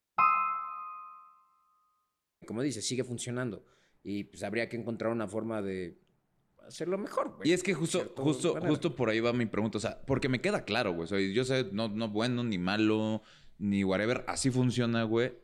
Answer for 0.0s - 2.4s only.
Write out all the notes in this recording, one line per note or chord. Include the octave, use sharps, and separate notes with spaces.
C6 D#6 E6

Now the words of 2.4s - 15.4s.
Y como dice, sigue funcionando. Y pues habría que encontrar una forma de hacerlo mejor, güey. Y es que justo, justo, justo por ahí va mi pregunta. O sea, porque me queda claro, güey. yo sé, no, no bueno ni malo, ni whatever. Así funciona, güey.